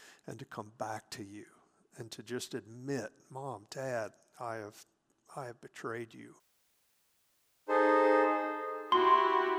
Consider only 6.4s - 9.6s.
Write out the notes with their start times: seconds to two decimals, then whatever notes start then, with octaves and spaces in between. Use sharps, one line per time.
7.69 D#4 G#4 A4 C5
8.92 E4 F#4 G4 C6